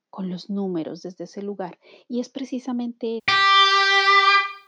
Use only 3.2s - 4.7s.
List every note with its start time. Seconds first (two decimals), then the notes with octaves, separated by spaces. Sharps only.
3.28 G4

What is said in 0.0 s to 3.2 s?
con los números desde ese lugar. Y es precisamente